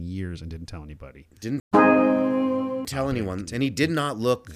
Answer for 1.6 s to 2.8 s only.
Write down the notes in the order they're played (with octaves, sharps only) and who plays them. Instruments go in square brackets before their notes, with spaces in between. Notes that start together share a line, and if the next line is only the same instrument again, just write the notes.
[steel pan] G#3 D#4 G#4 [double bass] C4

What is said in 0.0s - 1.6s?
years and didn't tell anybody. didn't